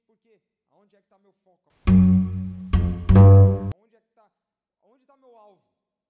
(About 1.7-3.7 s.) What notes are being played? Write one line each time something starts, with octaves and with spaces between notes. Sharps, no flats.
F#2
F2
F#2
G2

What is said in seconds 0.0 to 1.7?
Por quê? Aonde é que está meu foco?